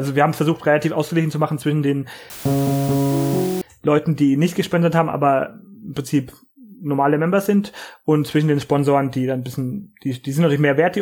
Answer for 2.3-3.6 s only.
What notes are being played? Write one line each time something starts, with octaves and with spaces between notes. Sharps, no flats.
C#3
C#3
C#3
E4
F#3